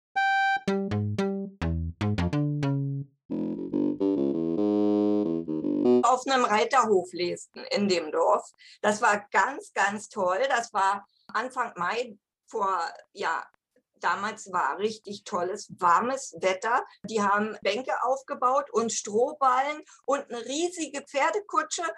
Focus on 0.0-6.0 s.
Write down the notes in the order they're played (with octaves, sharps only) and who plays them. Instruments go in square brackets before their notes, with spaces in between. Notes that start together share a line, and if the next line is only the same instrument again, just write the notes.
[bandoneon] G5
[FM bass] G3
G#2
G3
E2
G#2
F2
D3
C#3
[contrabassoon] F1
F#1
G1
G2
C#2
E2
G#2
E2
D#2
G1
B2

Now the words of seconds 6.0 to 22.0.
auf einem Reiterhof lesen in dem Dorf. Das war ganz, ganz toll. Das war Anfang Mai vor ja, Damals war richtig tolles, warmes Wetter. Die haben Bänke aufgebaut und Strohballen und eine riesige Pferdekutsche.